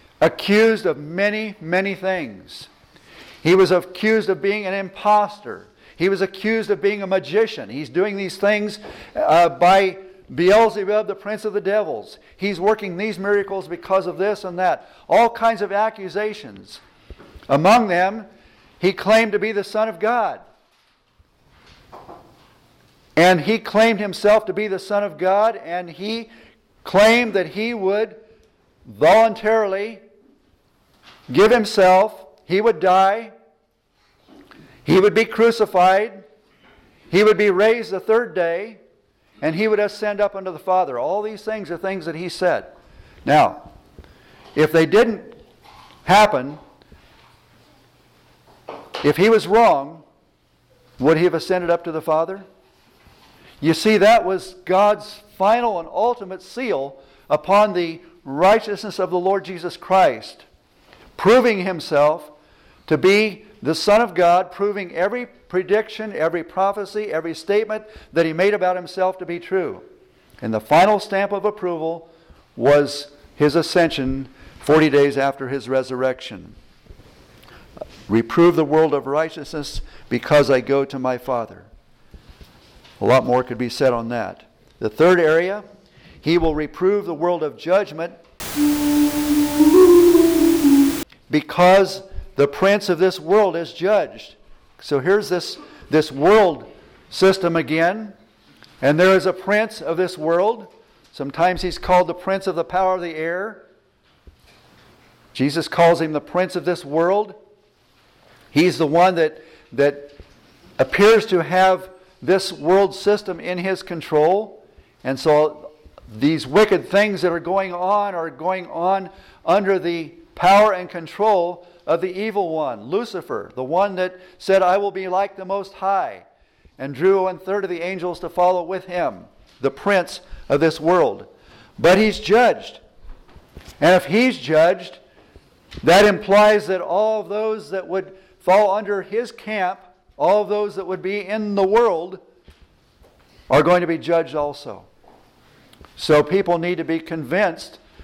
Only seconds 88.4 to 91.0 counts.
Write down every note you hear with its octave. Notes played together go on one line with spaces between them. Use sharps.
D4
D4
D#4
F#4
F4
E4
D4
C#4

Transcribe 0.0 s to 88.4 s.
accused of many, many things. He was accused of being an impostor. He was accused of being a magician. He's doing these things uh, by Beelzebub, the prince of the devils. He's working these miracles because of this and that. All kinds of accusations. Among them, he claimed to be the Son of God. And he claimed himself to be the Son of God, and he claimed that he would voluntarily give himself, he would die, he would be crucified. He would be raised the third day. And he would ascend up unto the Father. All these things are things that he said. Now, if they didn't happen, if he was wrong, would he have ascended up to the Father? You see, that was God's final and ultimate seal upon the righteousness of the Lord Jesus Christ, proving himself to be the Son of God, proving every prediction, every prophecy, every statement that he made about himself to be true. And the final stamp of approval was his ascension 40 days after his resurrection. Reprove the world of righteousness because I go to my Father. A lot more could be said on that. The third area, he will reprove the world of judgment